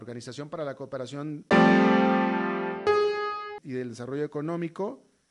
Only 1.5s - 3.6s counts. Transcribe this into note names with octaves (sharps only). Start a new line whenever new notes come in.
F3 G3 A3 C4 G4 D5
G#4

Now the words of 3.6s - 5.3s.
y el Desarrollo Económico,